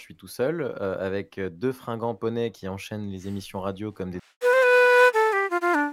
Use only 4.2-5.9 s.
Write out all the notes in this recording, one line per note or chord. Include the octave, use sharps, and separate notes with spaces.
B4
C5
B4
A4
G4
F4
F4
D4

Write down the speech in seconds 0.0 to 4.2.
Je suis tout seul avec deux fringants poneys qui enchaînent les émissions radio comme des